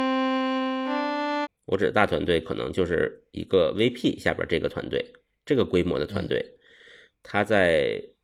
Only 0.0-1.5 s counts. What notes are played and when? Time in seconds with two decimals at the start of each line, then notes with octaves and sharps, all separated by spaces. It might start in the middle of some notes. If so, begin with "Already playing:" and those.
Already playing: C4
0.87 D4